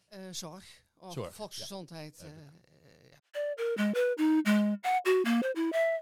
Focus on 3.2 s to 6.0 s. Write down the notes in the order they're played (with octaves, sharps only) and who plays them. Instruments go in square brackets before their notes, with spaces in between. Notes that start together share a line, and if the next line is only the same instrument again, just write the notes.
[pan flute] D5
A#4
G#3
B4
D#4
G#3
F#5
F#4
A#3
C5
E4
E5